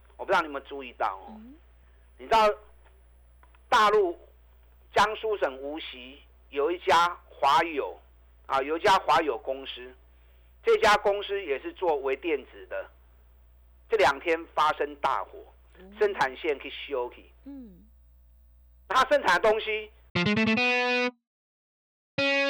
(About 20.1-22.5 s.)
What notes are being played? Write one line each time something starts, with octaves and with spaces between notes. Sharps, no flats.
F3
G#3
A3
A3
B3
C#4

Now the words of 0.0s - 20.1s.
我不知道你们注意到哦。你知道大陆江苏省无锡有一家华友啊，有一家华友公司，这家公司也是做微电子的。这两天发生大火，生产线去修去。嗯，他生产的东西